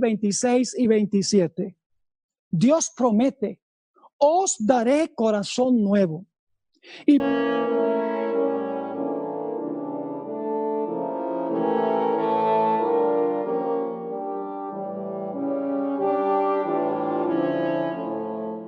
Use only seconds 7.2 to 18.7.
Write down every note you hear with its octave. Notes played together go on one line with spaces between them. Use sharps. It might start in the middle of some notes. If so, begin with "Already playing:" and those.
Already playing: E3 A#3 C#4
A3 C#4 E4 A#4
A2 G3 C#4
E3 A#3 D4 F4 A4
C#3 E3 G3 D4
A3 D4 A4
C#3 F3 A#3 E4
E3 A3 C#4 G4 A#4
A2 E3 A3
D3 G3 D4 F4 A#4
F3 A#3 C#4 G4 A#4
G3 D4 G4
A2 E3 G3
C#3 G3 C#4
G3 D4 G4
A2 E3 G3 D4 F4
D3 F3 C#4 E4
A2 F3 A3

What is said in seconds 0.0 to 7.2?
26 y 27. Dios promete, os daré corazón nuevo y